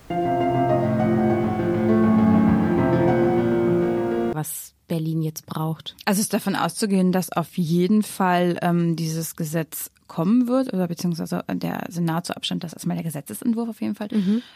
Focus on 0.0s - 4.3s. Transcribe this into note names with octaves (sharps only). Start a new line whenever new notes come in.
F3 F5
C3
C3 F5
C3
A2 D#5
A2
F3 F#5
A2
A2 F#5
A2
F3
A2
A3
F#2
F#2
D#3
F2
F3
C3
F3
A#2 F#5
A#2
A#2
A#2
F3
A#3
A#3
A#3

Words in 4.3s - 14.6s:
was Berlin jetzt braucht? Also es ist davon auszugehen, dass auf jeden Fall ähm, dieses Gesetz kommen wird, oder beziehungsweise der Senat zu Abstand, dass erstmal der Gesetzesentwurf auf jeden Fall mhm.